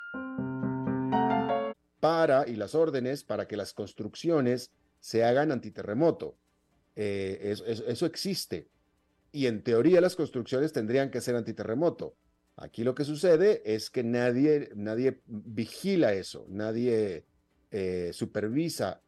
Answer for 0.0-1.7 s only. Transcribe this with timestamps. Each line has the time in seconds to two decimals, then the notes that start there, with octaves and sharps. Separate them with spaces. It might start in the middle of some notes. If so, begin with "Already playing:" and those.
Already playing: F6
0.14 C4
0.38 C3
0.63 C3
0.87 C3
1.12 A3 F#5 A#5
1.30 F5 A5
1.37 A3
1.49 C#5 F5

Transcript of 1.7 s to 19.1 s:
para y las órdenes para que las construcciones se hagan antiterremoto. Eh, eso, existe. Y en teoría las construcciones tendrían que ser antiterremoto. Aquí lo que sucede es que nadie, nadie vigila eso, nadie eh, supervisa